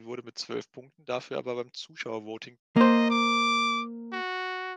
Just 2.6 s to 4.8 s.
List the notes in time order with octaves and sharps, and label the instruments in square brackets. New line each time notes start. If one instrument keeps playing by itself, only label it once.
[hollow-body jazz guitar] A#3 C5 [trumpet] D#5
[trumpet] D6
F#4